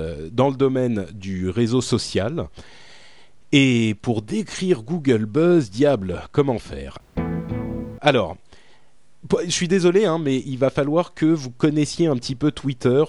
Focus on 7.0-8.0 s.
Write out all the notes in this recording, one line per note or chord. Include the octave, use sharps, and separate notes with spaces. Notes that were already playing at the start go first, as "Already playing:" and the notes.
E2 E3 A3 B3
D1 A2 B3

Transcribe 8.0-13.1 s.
Alors, je suis désolé, hein, mais il va falloir que vous connaissiez un petit peu Twitter